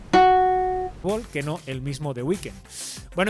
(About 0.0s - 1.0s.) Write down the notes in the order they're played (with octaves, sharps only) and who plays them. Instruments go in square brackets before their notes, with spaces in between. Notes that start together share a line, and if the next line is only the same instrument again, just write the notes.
[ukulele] F#4